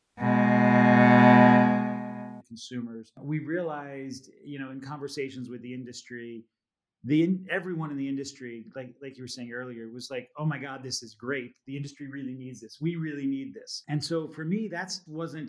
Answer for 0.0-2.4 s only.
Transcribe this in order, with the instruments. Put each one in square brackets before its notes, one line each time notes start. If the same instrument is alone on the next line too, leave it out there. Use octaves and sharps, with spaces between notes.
[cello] B2 G#3